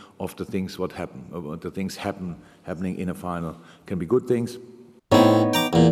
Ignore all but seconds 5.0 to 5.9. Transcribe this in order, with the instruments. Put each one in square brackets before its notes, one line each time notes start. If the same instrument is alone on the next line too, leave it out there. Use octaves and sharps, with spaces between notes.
[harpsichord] A2 C4 [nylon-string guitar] B3 D#4 C#5
[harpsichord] G5 A#5 D6
E2 A#2